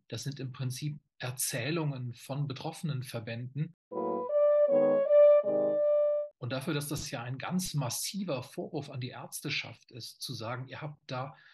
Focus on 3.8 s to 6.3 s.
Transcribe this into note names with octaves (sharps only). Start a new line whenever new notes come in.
A2 F#3 A#3 B4
D5
D#3 G#3 B3 C#5
D5
C3 D#3 G#3 D5